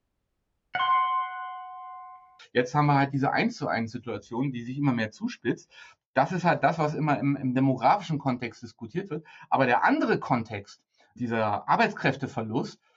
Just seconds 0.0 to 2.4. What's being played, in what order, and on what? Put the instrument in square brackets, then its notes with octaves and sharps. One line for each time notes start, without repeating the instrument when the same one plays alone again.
[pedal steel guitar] F#5 C6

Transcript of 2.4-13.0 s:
Jetzt haben wir halt diese eins zu eins Situation, die sich immer mehr zuspitzt. Das ist halt das, was immer im, im demografischen Kontext diskutiert wird. Aber der andere Kontext, dieser Arbeitskräfteverlust,